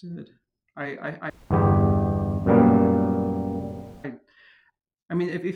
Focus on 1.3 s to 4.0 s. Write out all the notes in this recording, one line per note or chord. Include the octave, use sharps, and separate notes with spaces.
G1 E2 B3 G4
F#2 A#2 G3 A#3 B3